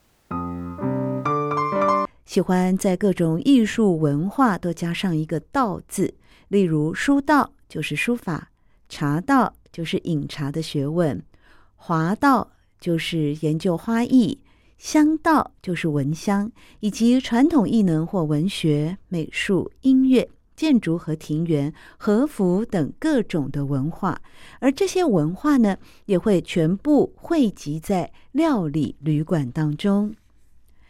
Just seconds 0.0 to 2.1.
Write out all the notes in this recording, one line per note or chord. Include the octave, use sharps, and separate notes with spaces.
F2 D#6
C3 G3 D4
D3 D6
D6
C6
G3 D4
D6
C6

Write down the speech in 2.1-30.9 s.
喜欢在各种艺术文化都加上一个“道”字，例如书道就是书法，茶道就是饮茶的学问，华道就是研究花艺，香道就是闻香，以及传统艺能或文学、美术、音乐、建筑和庭园、和服等各种的文化。而这些文化呢，也会全部汇集在料理旅馆当中。